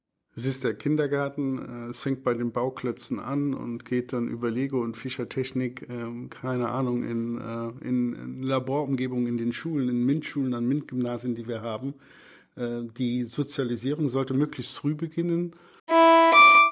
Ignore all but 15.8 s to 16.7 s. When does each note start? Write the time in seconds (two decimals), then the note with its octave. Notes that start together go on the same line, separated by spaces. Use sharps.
15.90 E4
16.33 D6